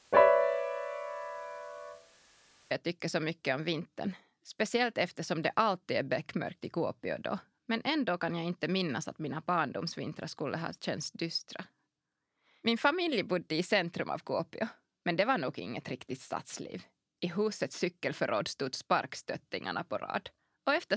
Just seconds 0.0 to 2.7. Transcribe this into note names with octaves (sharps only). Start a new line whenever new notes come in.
B4 C#5 D5 E5 B5